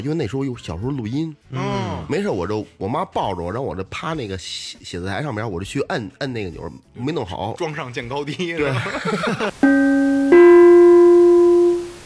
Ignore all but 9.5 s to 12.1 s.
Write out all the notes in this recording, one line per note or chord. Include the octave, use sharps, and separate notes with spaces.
C#4
F4